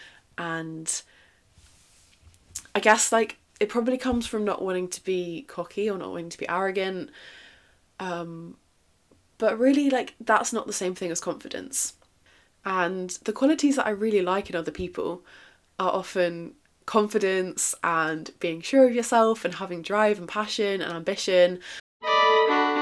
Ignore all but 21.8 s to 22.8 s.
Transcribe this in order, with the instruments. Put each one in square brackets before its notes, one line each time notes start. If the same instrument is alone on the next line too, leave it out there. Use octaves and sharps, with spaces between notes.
[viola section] A4 B5 [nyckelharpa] D5 D#5
[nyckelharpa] D4 F#4